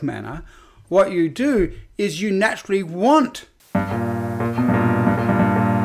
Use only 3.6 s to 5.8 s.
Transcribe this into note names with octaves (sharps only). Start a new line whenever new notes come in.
G2
A#2
A#2
B2
G2
A#2
G2
A#2
G2
G2
A#2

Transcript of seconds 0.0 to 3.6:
manner, what you do is you naturally want